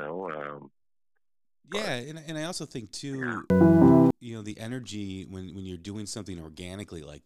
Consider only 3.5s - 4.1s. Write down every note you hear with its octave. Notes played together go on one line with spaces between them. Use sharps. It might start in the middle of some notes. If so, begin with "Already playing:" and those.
Already playing: F#2 B4
E3
C3